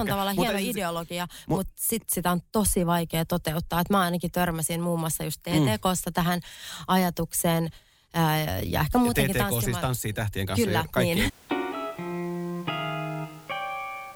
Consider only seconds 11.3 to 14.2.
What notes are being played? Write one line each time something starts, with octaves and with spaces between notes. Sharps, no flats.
C#4 D4 F4 F#4 A#4
G#4 E5 E6
F3
D#3 G#4 E5 F5
C#5 D5 G5